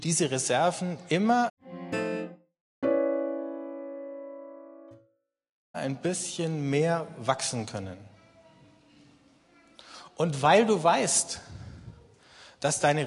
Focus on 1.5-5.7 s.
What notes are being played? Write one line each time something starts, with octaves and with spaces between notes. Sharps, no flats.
F3 F#3 C4
A3 D#4 C5 D#5
C#4 E4 B4 C#5 D5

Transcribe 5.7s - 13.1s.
ein bisschen mehr wachsen können. Und weil du weißt, dass deine